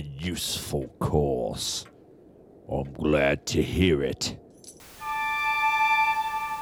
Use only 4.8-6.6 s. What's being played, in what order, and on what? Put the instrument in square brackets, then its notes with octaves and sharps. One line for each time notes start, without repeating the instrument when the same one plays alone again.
[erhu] A5 [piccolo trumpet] D6